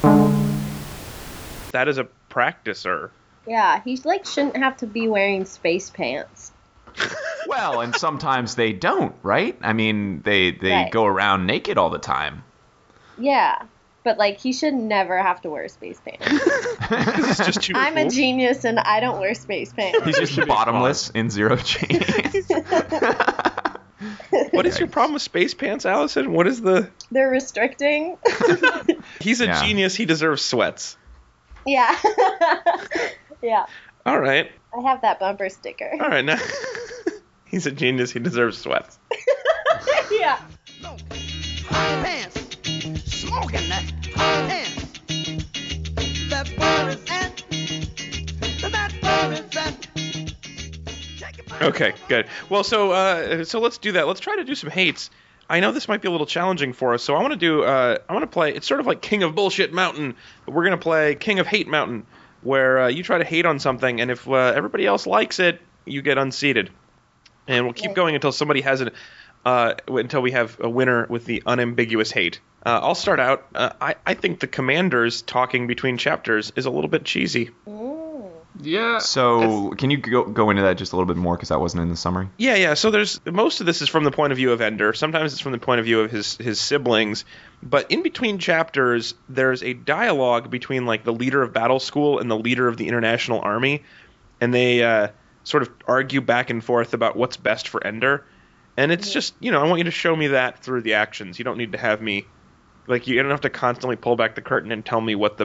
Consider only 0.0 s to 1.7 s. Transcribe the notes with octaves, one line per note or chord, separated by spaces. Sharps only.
D3 G#3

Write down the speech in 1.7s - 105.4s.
That is a practicer. Yeah, he like shouldn't have to be wearing space pants. well, and sometimes they don't, right? I mean, they they Right. go around naked all the time. Yeah, but like he should never have to wear space pants. This is just too I'm a genius and I don't wear space pants. He's just bottomless in zero G. What is your problem with space pants, Allison? What is the? They're restricting. He's a Yeah. genius. He deserves sweats. yeah. yeah. All right, I have that bumper sticker. all right. Now he's a genius. He deserves sweats. yeah. pants, smoking that hot pants. That boy is at, that boy is at. Take it back. Okay, good. Well, so uh, so let's do that. Let's try to do some hates. I know this might be a little challenging for us, so I want to do. Uh, I want to play. It's sort of like King of Bullshit Mountain, but we're gonna play King of Hate Mountain, where uh, you try to hate on something, and if uh, everybody else likes it, you get unseated. And we'll keep going until somebody has an uh, until we have a winner with the unambiguous hate. Uh, I'll start out. Uh, I I think the commanders talking between chapters is a little bit cheesy. Yeah. So, can you go, go into that just a little bit more because that wasn't in the summary? Yeah, yeah. So there's most of this is from the point of view of Ender. Sometimes it's from the point of view of his his siblings. But in between chapters, there's a dialogue between like the leader of Battle School and the leader of the International Army, and they uh, sort of argue back and forth about what's best for Ender. And it's just you know I want you to show me that through the actions. You don't need to have me like you don't have to constantly pull back the curtain and tell me what the